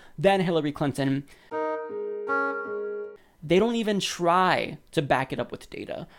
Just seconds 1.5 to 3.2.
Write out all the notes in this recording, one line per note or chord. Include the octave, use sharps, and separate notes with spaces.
D#4 A#4
G#3
C#4 A#4
G#3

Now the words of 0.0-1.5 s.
than Hillary Clinton.